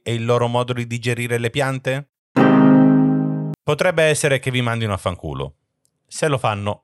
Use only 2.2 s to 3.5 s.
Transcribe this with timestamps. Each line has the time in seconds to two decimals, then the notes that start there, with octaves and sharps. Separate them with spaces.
2.36 C3 D#3 G#3 C4 G4